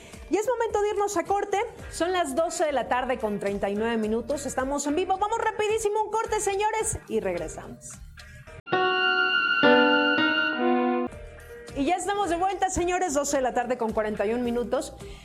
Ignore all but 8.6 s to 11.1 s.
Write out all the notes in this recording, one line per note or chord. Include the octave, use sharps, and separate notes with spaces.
F#4 F6 F#6
B3 D4
D#4
B3 F4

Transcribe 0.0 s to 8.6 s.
Y es momento de irnos a corte. Son las 12 de la tarde con 39 minutos. Estamos en vivo. Vamos rapidísimo un corte, señores, y regresamos.